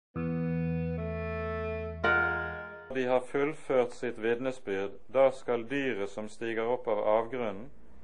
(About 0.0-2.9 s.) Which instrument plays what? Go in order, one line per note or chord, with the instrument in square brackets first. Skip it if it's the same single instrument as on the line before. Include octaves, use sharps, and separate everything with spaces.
[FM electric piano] E2 [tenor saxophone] B3
[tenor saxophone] A3
[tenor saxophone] G#3 [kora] F4 A#4 F#5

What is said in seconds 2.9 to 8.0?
de har fullført sitt vitnesbyrd, da skal dyret som stiger opp av avgrunnen,